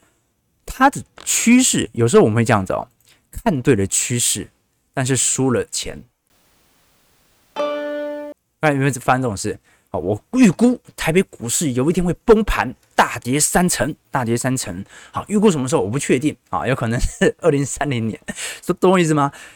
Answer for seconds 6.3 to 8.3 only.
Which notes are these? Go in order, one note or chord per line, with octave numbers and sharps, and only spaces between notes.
D4 A4 D5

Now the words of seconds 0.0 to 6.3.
它的趋势有时候我们会这样子哦，看对了趋势，但是输了钱。